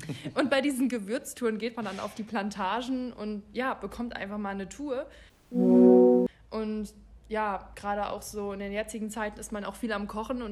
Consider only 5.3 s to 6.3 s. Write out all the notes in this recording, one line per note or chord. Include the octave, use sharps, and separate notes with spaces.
F#3 B3